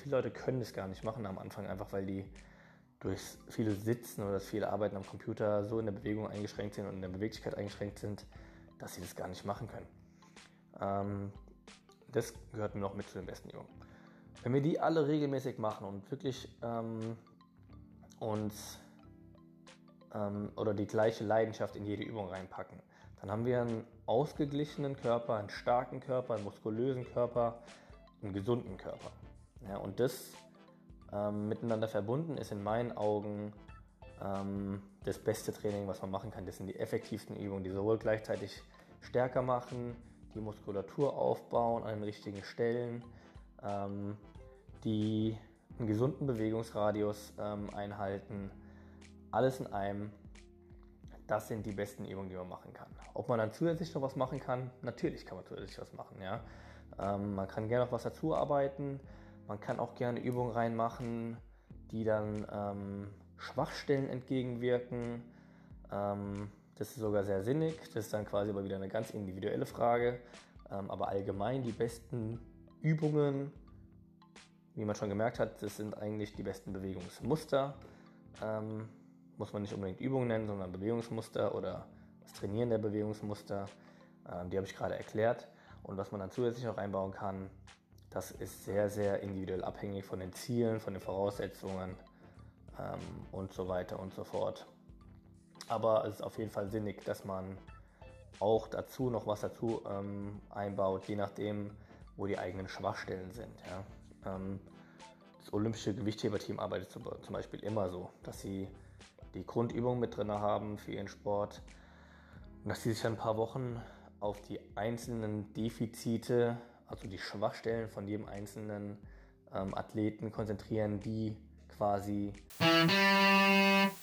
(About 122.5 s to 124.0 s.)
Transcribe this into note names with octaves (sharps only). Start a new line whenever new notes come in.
E3
G3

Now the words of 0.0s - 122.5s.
Viele Leute können das gar nicht machen am Anfang, einfach weil die durch viele Sitzen oder das viele Arbeiten am Computer so in der Bewegung eingeschränkt sind und in der Beweglichkeit eingeschränkt sind, dass sie das gar nicht machen können. Ähm, das gehört noch mit zu den besten Übungen. Wenn wir die alle regelmäßig machen und wirklich ähm, uns ähm, oder die gleiche Leidenschaft in jede Übung reinpacken, dann haben wir einen ausgeglichenen Körper, einen starken Körper, einen muskulösen Körper, einen gesunden Körper. Ja, und das ähm, miteinander verbunden ist in meinen Augen ähm, das beste Training, was man machen kann. Das sind die effektivsten Übungen, die sowohl gleichzeitig stärker machen, die Muskulatur aufbauen an den richtigen Stellen, ähm, die einen gesunden Bewegungsradius ähm, einhalten. Alles in einem. Das sind die besten Übungen, die man machen kann. Ob man dann zusätzlich noch was machen kann, natürlich kann man zusätzlich was machen. Ja? Ähm, man kann gerne noch was dazu arbeiten. Man kann auch gerne Übungen reinmachen, die dann ähm, Schwachstellen entgegenwirken. Ähm, das ist sogar sehr sinnig. Das ist dann quasi aber wieder eine ganz individuelle Frage. Ähm, aber allgemein die besten Übungen wie man schon gemerkt hat, das sind eigentlich die besten Bewegungsmuster. Muss man nicht unbedingt Übungen nennen, sondern Bewegungsmuster oder das Trainieren der Bewegungsmuster. Ähm, die habe ich gerade erklärt. Und was man dann zusätzlich noch einbauen kann, das ist sehr, sehr individuell abhängig von den Zielen, von den Voraussetzungen ähm, und so weiter und so fort. Aber es ist auf jeden Fall sinnig, dass man auch dazu noch was dazu ähm, einbaut, je nachdem, wo die eigenen Schwachstellen sind. Ähm, das olympische Gewichtheberteam arbeitet zum Beispiel immer so, dass sie die Grundübungen mit drin haben für ihren Sport. Und dass sie sich ein paar Wochen auf die einzelnen Defizite, also die Schwachstellen von jedem einzelnen ähm, Athleten konzentrieren, die quasi